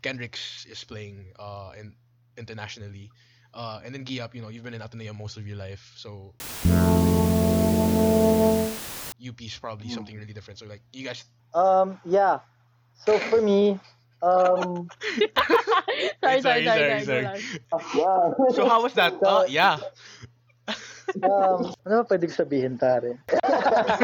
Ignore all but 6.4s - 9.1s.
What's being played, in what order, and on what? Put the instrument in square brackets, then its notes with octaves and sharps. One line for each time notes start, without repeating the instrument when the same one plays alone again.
[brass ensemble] G#1 A3 [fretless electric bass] F2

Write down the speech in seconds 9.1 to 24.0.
UP is probably Mm. something really different. So like, you guys, Um, yeah. So for me, um, sorry, Sorry, sorry, sorry, sorry, sorry, sorry. go. Yeah. so how was that? Uh, yeah. um, ano ba pwedeng sabihin, pare?